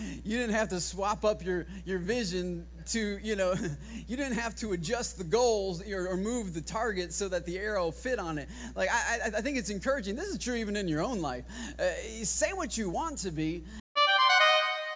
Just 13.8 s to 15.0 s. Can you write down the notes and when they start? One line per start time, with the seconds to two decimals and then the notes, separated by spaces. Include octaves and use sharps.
13.97 D5
14.08 G5
14.18 C6
14.29 F#5
14.40 D#5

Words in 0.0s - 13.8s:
You didn't have to swap up your your vision to, you know, you didn't have to adjust the goals or, or move the target so that the arrow fit on it. Like, I, I think it's encouraging. This is true even in your own life. Uh, say what you want to be